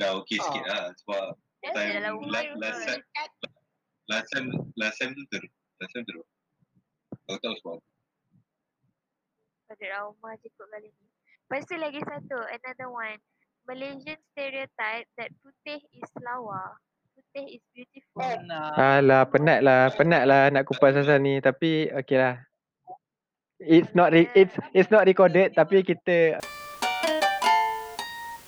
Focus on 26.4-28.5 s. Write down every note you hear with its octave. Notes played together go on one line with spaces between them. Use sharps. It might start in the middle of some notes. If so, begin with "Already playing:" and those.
D5
A#4 D5 F#5
D#4 E4
D5 G5 D6
A4 F5 B5
A#5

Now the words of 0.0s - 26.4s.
dah okey Ah. sikit lah sebab Dah time dalam last, time, last time last time tu terus. Last time terus. Kau tahu sebab apa? pada trauma je kot kali ni. Lepas tu lagi satu, another one. Malaysian stereotype that putih is lawa. Putih is beautiful. Nah, Alah penat lah, penat lah nak kupas asal ni tapi okay lah. It's not re- it's it's not recorded tapi kita